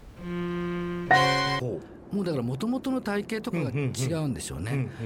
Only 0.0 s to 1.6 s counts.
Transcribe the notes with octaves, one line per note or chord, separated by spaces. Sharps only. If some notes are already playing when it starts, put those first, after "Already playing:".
F3
C#3 F#4 C5 F#5 C6 A#6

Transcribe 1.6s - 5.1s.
ほもうだからもともとの体型とかが違うんでしょうね、うんうんうん